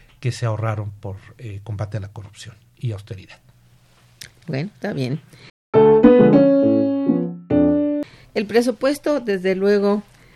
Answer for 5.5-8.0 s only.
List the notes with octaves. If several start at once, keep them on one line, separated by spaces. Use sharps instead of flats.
D2 A3 A4
B3 B4
D3 F3 G#3
C#4
A2
F3 B3
F2 D4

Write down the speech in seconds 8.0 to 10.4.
El presupuesto, desde luego,